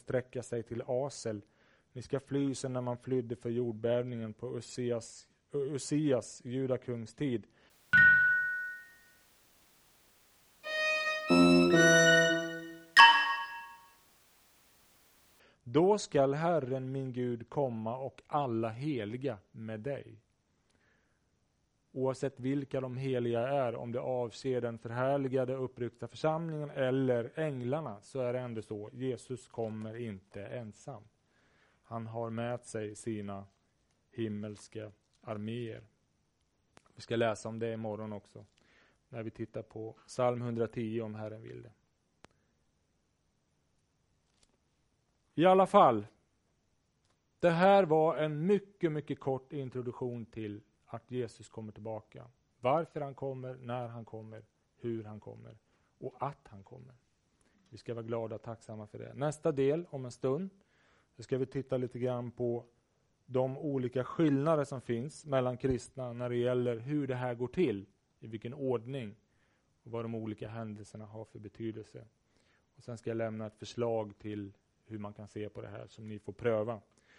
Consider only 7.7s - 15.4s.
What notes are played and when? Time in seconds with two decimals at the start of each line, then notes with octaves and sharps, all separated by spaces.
7.93 F#6 A#6
10.66 D#5
11.30 F2 E6
11.73 E3 F#6 A#6
12.97 A#5 C#6 G#6 A#6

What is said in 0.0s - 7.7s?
sträcka sig till Asel. Ni ska fly sen när man flydde för jordbävningen på Ussias, Usias, judakungs tid.